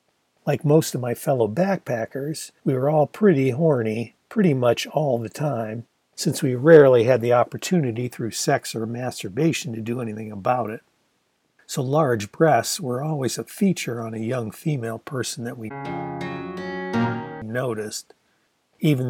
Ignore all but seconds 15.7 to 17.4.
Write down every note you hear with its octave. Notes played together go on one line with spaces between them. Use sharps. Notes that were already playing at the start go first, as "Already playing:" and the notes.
Already playing: C#3
F2
F#3
C#4
A#2 D#3 A#3